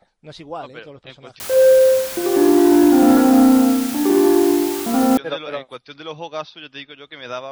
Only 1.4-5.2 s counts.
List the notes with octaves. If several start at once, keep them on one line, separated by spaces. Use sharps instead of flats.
C5
F4
G4
D4
F4
F4
D4
D4
C4
A#3
D4
C4
A#3
D4
G4
F4
D4
A#3
C4
A#3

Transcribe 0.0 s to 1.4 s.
no es igual, ¿eh? Todos los personajes.